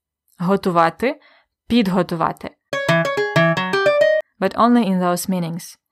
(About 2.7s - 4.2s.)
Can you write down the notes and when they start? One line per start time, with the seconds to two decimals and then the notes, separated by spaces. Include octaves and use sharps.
2.73 C#5
2.88 E3
3.05 C#5
3.17 G#4
3.36 E3
3.57 F#3
3.73 G4
3.86 D5
4.01 D#5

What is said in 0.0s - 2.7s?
Готувати підготувати,